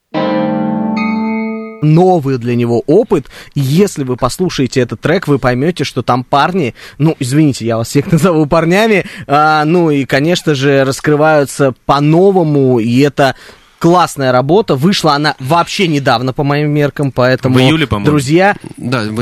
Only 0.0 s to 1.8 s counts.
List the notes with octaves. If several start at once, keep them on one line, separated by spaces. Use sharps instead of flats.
G2 D#3 A3 C4 G5 B5
D#6 C7 C#7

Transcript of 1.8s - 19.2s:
новый для него опыт. Если вы послушаете этот трек, вы поймете, что там парни, ну, извините, я вас всех назову парнями, а, ну и, конечно же, раскрываются по-новому, и это классная работа. Вышла она вообще недавно, по моим меркам, поэтому, В июле, по-моему. друзья, Да, в